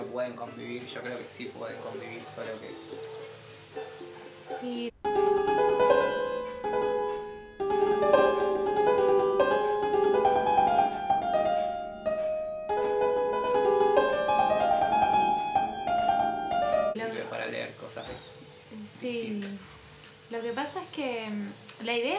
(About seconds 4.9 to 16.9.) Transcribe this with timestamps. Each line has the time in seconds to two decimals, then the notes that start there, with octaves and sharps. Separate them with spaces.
5.05 G#4
5.15 G4
5.26 G#4
5.37 G#4
5.47 G#4
5.58 B4
5.69 G#4
5.80 B4
5.90 C5
6.00 B4
6.64 G#4
6.73 B4
6.82 G#4
7.60 G4
7.70 G#4
7.81 G4
7.86 G#4
7.91 G4
8.02 D5
8.13 G4 C5
8.24 G#4
8.40 G4
8.55 G4
8.66 G#4
8.76 G#4
8.87 B4
8.98 G4
9.08 G4
9.19 G4
9.40 C5
9.51 G#4
9.83 G#4
9.93 G4
10.04 G#4
10.14 B4
10.25 G5
10.36 G5
10.46 G#5
10.58 G5
10.67 F5
10.78 G5
11.10 G5
11.22 F5
11.33 D#5
11.45 F5
12.06 D#5
12.69 G#4
12.77 B4
12.84 G#4
13.01 B4
13.16 G#4
13.33 B4
13.44 B4
13.54 G#4
13.65 G4
13.80 G#4
13.97 C5
14.13 D5
14.28 G#5
14.39 G5
14.50 D#5
14.60 F5
14.71 G5
14.81 G5
14.92 G#5
15.02 G5
15.13 G#5
15.55 G5
15.87 F5
15.98 F5
16.08 G5
16.19 G5
16.51 F5
16.62 D5
16.73 D#5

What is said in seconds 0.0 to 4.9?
pueden convivir. Yo creo que sí pueden convivir, solo que Y